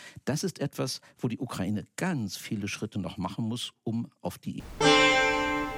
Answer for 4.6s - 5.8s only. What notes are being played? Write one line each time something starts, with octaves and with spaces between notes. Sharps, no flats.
C4 D4 A4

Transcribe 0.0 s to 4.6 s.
Das ist etwas, wo die Ukraine ganz viele Schritte noch machen muss, um auf die